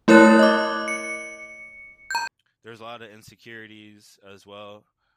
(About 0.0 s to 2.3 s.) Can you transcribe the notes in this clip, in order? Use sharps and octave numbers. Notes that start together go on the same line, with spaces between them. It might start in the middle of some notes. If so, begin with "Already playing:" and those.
A3 E4 A#4 C#5 F#6 A6
D#5 D6
C#7
A#5 G6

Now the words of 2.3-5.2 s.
there's a lot of insecurities as well.